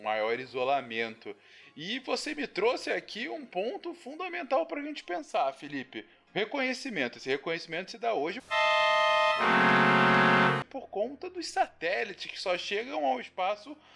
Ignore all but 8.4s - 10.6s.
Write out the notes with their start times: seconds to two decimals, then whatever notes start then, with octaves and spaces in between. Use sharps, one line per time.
8.50 D#5 E5 A5 C6
9.38 C#3 F#3 A3 A#3 C4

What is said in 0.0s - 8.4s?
maior isolamento. E você me trouxe aqui um ponto fundamental para a gente pensar, Felipe. Reconhecimento. Esse reconhecimento se dá hoje